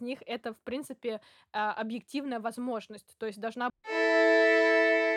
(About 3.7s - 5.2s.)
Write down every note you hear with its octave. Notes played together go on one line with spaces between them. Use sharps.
E4 A4